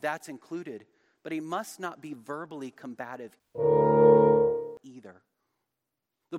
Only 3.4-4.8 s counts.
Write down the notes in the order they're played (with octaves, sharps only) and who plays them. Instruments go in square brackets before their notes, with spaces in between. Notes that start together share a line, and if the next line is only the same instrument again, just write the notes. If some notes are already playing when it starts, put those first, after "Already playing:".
[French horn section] D2 A2 A#4